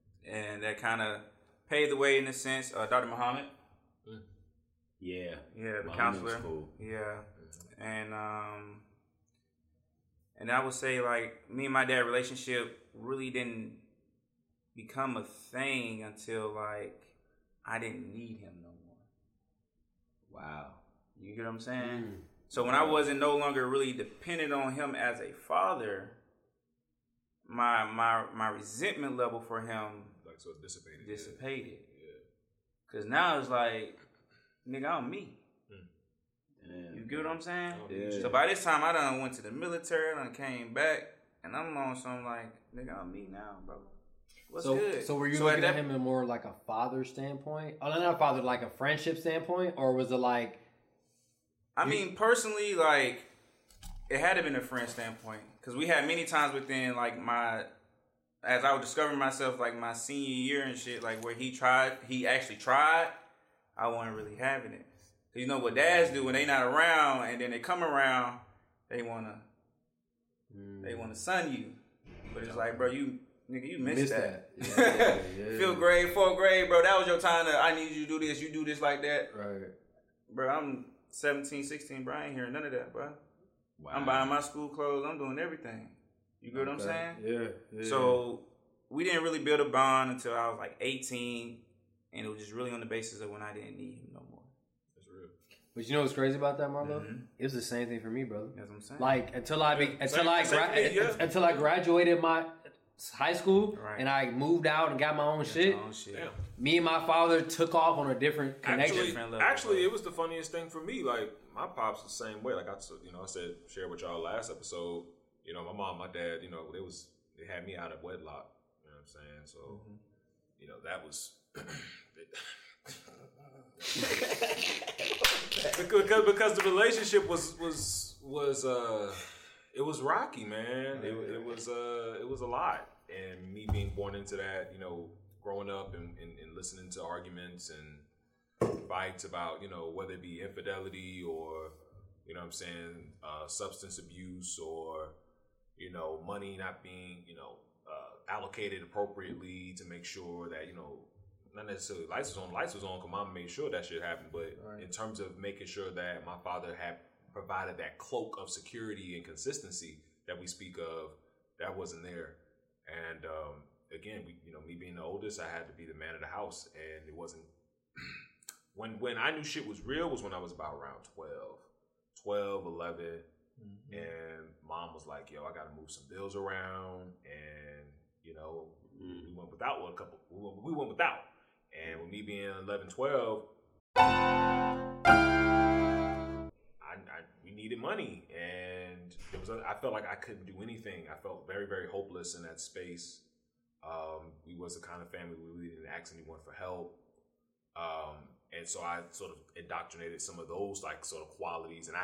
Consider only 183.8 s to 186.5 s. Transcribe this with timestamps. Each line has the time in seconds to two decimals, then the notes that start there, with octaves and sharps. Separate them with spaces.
183.96 F1 C4 B4 F#5 A5
185.05 C#2 E4 F5 G5 F6